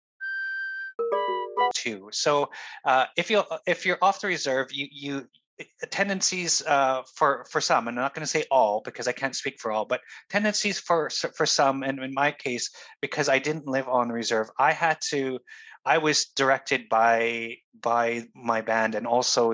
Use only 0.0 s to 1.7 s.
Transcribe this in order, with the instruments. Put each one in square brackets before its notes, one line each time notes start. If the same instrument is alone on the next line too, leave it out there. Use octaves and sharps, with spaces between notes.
[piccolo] G6
[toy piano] A#4
[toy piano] G#4 D5 [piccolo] B5
[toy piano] F#4
[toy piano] G#4 B4 F#5 [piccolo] B5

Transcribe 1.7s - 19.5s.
too. So, uh, if you if you're off the reserve, you you tendencies uh, for for some, and I'm not going to say all because I can't speak for all, but tendencies for for some, and in my case, because I didn't live on reserve, I had to. I was directed by by my band and also